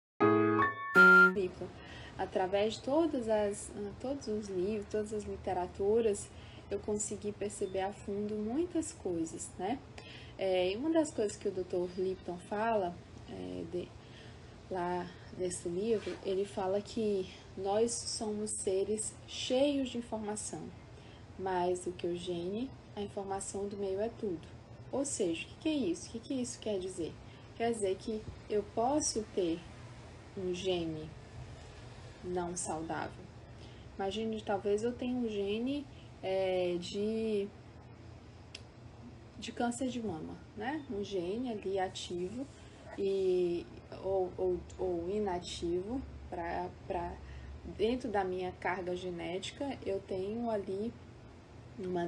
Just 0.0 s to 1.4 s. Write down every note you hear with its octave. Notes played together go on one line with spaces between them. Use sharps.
A2 G#4
C#6 A6
F#3 F6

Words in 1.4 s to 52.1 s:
Lipton. Através de todas as, ah, todos os livros, todas as literaturas, eu consegui perceber a fundo muitas coisas, né? É, e uma das coisas que o Dr. Lipton fala é, de, lá nesse livro, ele fala que nós somos seres cheios de informação. Mais do que o gene, a informação do meio é tudo. Ou seja, o que, é isso? O que, que isso quer dizer? Quer dizer que eu posso ter um gene não saudável. Imagine, talvez eu tenha um gene é, de, de câncer de mama, né? Um gene ali ativo e, ou, ou, ou inativo para dentro da minha carga genética eu tenho ali uma